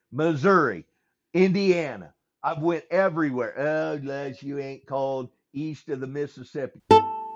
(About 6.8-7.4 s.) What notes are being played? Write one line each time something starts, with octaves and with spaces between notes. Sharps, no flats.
A4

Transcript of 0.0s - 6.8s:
Missouri, Indiana. I've went everywhere. Oh, Les, you ain't called east of the Mississippi.